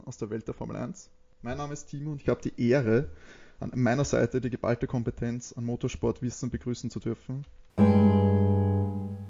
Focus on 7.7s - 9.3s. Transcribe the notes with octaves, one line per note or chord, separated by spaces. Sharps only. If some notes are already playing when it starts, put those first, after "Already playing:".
G2 G#3 G5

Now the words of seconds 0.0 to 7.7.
aus der Welt der Formel 1. Mein Name ist Timo und ich habe die Ehre, an meiner Seite die geballte Kompetenz an Motorsportwissen begrüßen zu dürfen.